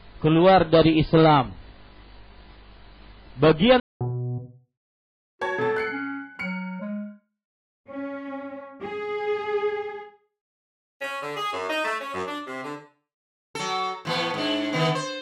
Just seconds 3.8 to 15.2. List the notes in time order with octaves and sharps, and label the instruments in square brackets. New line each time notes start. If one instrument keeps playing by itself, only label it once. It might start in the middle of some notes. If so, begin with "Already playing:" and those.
[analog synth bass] B2
[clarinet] F#4 [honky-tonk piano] C#5 A5 G#6
[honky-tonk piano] B2 A5 [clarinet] A4
[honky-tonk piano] F#6 C7 C#7
[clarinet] C#4
[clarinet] F#3 [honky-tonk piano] F6 C#7
[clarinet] G#3
[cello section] C#4
G#4
[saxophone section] C#4
D3
G#4
F#2
D#4
A3
C#4
F#2
D4
C3
D3
[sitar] F#3 A4
A2 E3 B3
G#2 D4
D3 D#3 B3
C5